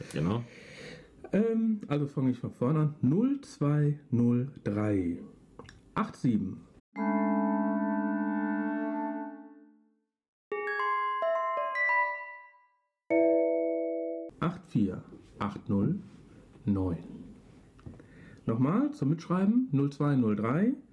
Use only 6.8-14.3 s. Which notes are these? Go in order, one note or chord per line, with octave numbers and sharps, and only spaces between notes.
G#3 A3 C#4 D4 B5
G#4
G#6
C6
E5
C6
D5
B6
B5
E4 B4 D5 E5 C#7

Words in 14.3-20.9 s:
84 80 9. Nochmal zum Mitschreiben 0203